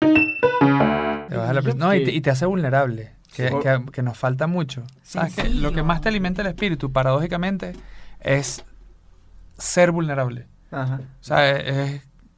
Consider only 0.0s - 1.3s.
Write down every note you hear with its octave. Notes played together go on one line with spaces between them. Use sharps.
D#4
E7
B4
C#3
D2